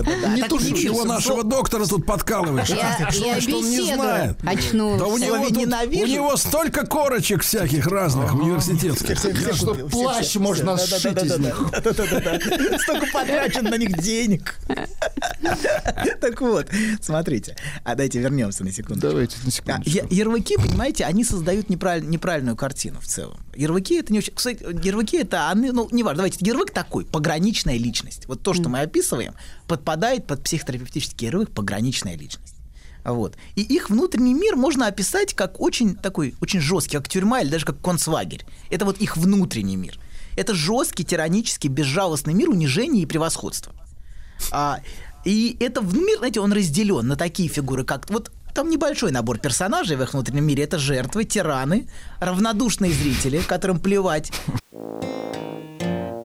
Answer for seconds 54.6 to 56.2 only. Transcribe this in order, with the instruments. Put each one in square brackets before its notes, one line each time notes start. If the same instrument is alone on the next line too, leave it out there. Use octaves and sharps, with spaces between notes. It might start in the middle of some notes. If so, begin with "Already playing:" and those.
[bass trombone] A1
[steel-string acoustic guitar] C4
D#3
[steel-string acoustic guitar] F#2 F3 [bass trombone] A#2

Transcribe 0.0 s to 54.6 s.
да. Не не Чего нашего доктора тут подкалываешь? Я, Что- он не знает? Очнулся. Да у него, у него столько корочек всяких разных университетских. Что плащ можно сшить из них. Столько потрачено на них денег. Так вот, смотрите. А дайте вернемся на секунду. Давайте на А, секундочку. я- ярлыки, понимаете, они создают неправиль- неправильную картину в целом. Ярлыки это не очень. Кстати, ярлыки это, ну, не важно. Давайте, ярлык такой, пограничная личность. Вот то, что мы описываем, подпадает под психотерапевтический ярлык пограничная личность. Вот. И их внутренний мир можно описать как очень такой, очень жесткий, как тюрьма или даже как концлагерь. Это вот их внутренний мир. Это жесткий, тиранический, безжалостный мир унижения и превосходства. А, и это мир, знаете, он разделен на такие фигуры, как вот там небольшой набор персонажей в их внутреннем мире. Это жертвы, тираны, равнодушные зрители, которым плевать.